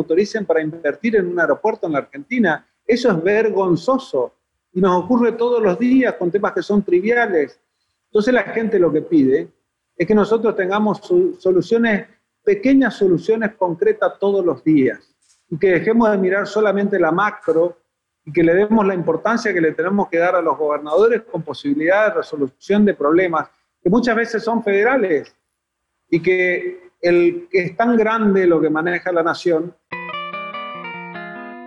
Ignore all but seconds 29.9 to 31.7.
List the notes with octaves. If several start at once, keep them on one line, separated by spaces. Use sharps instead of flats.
F3 B4
D#5
F3 D5
G#3 D5
B3 D5
F3
A#4
F3
G#3 F4
B3